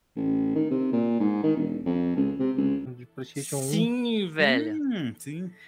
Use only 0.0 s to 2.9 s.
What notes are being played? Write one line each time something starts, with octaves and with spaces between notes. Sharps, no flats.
A1
D#3
C3
A#2
G#2
D#3
E1
F2
C#2
C3
C#2